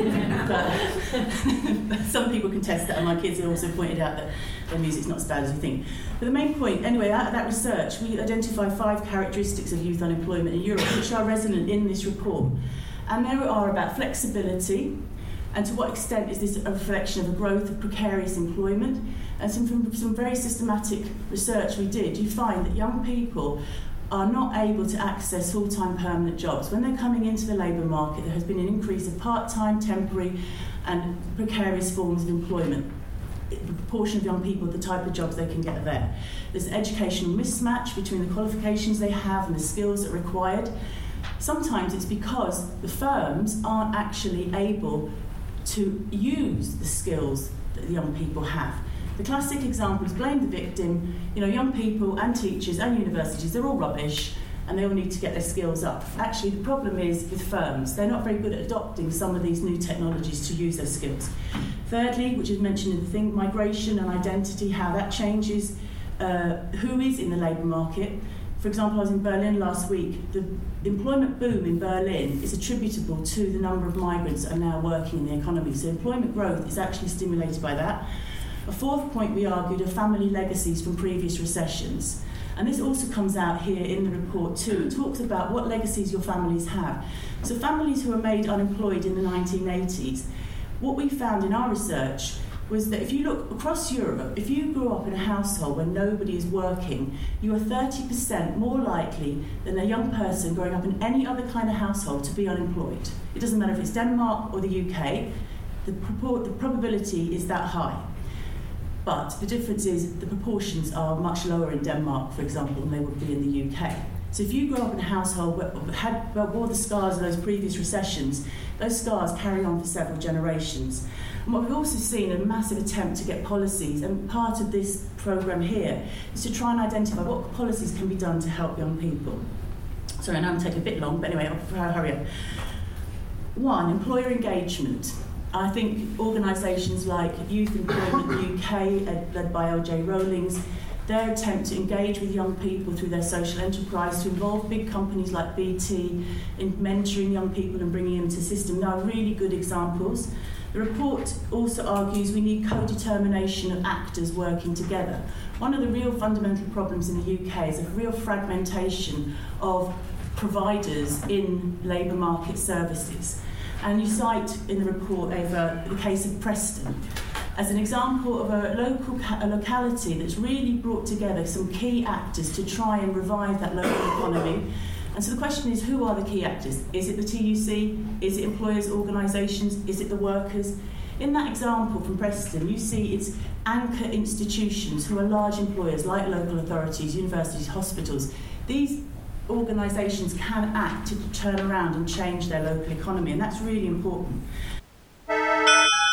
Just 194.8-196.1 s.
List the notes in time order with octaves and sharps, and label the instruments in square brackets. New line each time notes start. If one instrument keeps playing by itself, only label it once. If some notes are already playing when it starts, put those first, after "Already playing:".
[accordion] D#4 A4 E5
[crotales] E6 F#6 D#7
[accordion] G#5